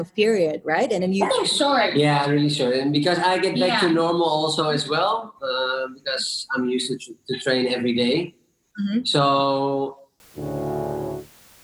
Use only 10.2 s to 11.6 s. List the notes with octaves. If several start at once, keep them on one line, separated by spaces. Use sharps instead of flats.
D2 A2 C#3 F#4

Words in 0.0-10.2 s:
of period, right? And then you short. Yeah, really short. And because I get back yeah. to normal also as well, uh, because I'm used to, to train every day. Mm-hmm. So